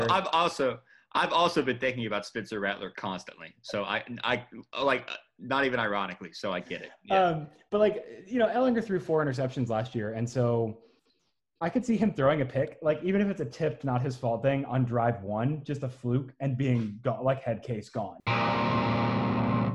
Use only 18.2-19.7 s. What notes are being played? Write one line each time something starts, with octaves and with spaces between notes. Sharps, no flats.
C2 A#2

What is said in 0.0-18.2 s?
I've, I've also I've also been thinking about Spencer Rattler constantly. So I, I like not even ironically. So I get it. Yeah. Um, but like you know, Ehlinger threw four interceptions last year, and so I could see him throwing a pick, like even if it's a tipped, not his fault thing on drive one, just a fluke, and being gone, like head case gone.